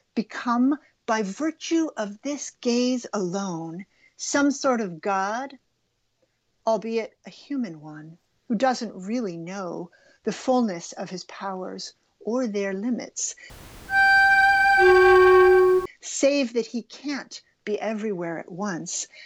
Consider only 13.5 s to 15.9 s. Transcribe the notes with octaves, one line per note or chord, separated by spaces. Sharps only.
G5 G6
F#4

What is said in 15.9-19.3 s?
save that he can't be everywhere at once,